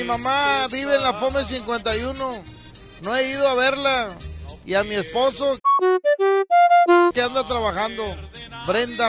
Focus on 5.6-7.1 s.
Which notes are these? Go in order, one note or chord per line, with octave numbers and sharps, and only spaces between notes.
C#6
F#4
D5
G4
F5
F5
F4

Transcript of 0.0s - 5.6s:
mamá. Vive en la FOME 51. No he ido a verla. Y a mi esposo